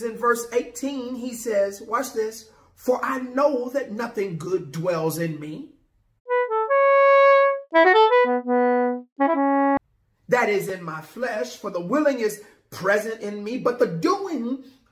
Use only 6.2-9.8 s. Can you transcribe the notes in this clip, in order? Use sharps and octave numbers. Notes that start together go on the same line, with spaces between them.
B4
A4
C#5
E4
F#4
A4
B4
B3
B3
C#4
E4
C#4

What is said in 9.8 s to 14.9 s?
that is in my flesh, for the willing is present in me, but the doing